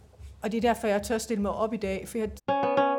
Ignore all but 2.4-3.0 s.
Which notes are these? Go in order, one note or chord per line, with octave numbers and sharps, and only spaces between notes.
C#4
B3
C#4